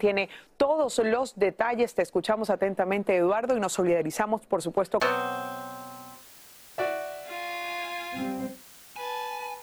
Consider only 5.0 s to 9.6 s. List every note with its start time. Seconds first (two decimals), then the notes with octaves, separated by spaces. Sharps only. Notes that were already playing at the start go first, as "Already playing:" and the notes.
5.01 B2 F#3 C4
6.78 F#4 D5 E5
7.27 F4 G#5
8.16 G3 C4
8.96 B4 G#5 A5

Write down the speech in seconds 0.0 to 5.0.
tiene todos los detalles. Te escuchamos atentamente, Eduardo, y nos solidarizamos, por supuesto,